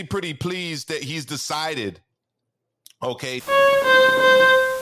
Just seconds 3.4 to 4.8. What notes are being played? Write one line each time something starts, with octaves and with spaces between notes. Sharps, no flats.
C#5
C5
C5